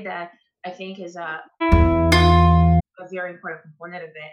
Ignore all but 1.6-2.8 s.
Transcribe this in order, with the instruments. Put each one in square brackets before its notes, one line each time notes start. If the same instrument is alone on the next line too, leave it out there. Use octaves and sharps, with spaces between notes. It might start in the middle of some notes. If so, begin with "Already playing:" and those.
Already playing: [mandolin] E4
[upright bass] E2
[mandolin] F4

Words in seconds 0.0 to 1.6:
That I think is a,